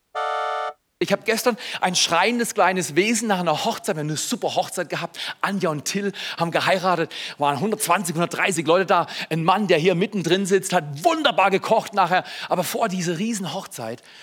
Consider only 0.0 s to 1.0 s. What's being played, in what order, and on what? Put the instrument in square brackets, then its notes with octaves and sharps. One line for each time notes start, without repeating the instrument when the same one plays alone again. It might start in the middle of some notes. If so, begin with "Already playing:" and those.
[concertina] A4 D5 D#5 F5 F#5